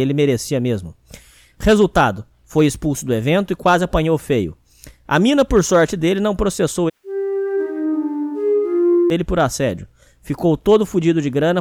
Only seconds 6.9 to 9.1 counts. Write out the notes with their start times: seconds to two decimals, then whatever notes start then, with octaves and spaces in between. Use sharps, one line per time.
7.05 G4
7.58 D#4
7.92 D4
8.34 G#4
8.63 F4